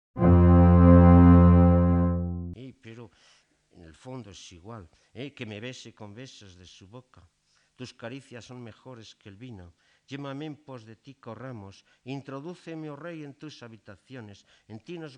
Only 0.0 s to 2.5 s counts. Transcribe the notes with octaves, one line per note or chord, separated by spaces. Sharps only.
F2 C4